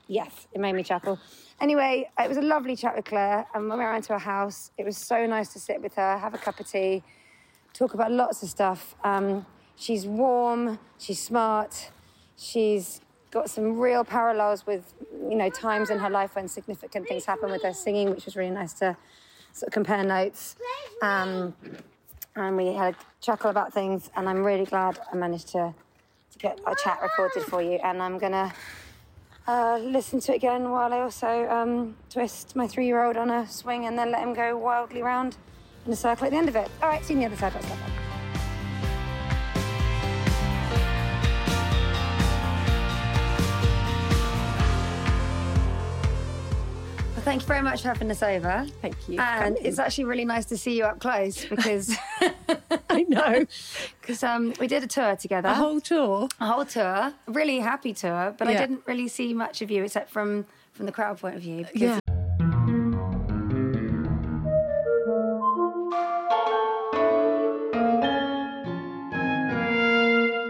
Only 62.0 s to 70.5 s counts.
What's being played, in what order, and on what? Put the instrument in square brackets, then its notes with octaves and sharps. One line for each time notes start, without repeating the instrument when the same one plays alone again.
[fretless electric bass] F2
E3
A#2
A#3
F#2
F1
G#2
C3
A2
D#2
D1
D#2
[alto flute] D#5
D5
A#4
A3
C6
F4
[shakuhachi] F5 [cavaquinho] D6
[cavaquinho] A4 A#4 C#5
[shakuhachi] A4 [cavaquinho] G5 C#6
[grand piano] D4 E4 [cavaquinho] C#5 D#6
[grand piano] A#3 [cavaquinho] D#6
[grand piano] C#4 A6 G7
[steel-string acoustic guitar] C#4 F4 A5
[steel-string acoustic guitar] D#3 C4 [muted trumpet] G#5
[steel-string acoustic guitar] A#3 A#4 B4 [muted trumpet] F5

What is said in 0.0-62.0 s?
Yes, it made me chuckle. Anyway, it was a lovely chat with Claire, and when we went to her house, it was so nice to sit with her, have a cup of tea, talk about lots of stuff. Um, she's warm, she's smart, she's got some real parallels with you know, times in her life when significant things happen with her singing, which was really nice to sort of compare notes. Um, and we had a chuckle about things, and I'm really glad I managed to, to get our chat recorded for you. And I'm to uh, listen to it again while I also um, twist my three year old on a swing and then let him go wildly round in a circle at the end of it. All right, see you on the other side. Thank you very much for having us over. Thank you. And it's actually really nice to see you up close because I know. because um, we did a tour together. A whole tour. a whole tour, really happy tour, but I didn't really see much of you except from from the crowd point of view because Yeah.